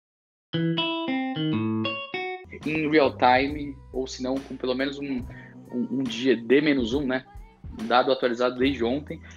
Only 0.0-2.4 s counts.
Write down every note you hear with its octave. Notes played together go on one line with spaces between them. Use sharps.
E3
E4
C4
D#3
A2
C#5
F#4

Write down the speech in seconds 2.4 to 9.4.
em real time, ou se não, com pelo menos um, um, um dia D-1, né? Um dado atualizado desde ontem.